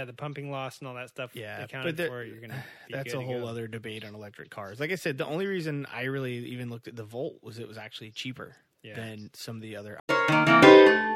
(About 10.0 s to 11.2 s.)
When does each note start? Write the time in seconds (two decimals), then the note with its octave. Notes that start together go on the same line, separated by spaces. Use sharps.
10.09 A#4 C5 C#5
10.28 D#3 A#3
10.47 E3 A#3 C4
10.62 D#4 G4 A4 B4 C5
10.86 A3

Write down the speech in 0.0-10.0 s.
the pumping loss and all that stuff. Yeah, accounted but for. You're gonna. That's a whole go. other debate on electric cars. Like I said, the only reason I really even looked at the Volt was it was actually cheaper Yeah. than some of the other